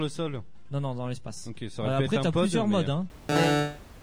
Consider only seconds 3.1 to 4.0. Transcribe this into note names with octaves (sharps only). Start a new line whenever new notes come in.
D3
E3
D3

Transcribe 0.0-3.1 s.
le sol? Non non dans l'espace. Ok, ça aurait Euh, pu après être t'as un pod, plusieurs mais- modes, hein.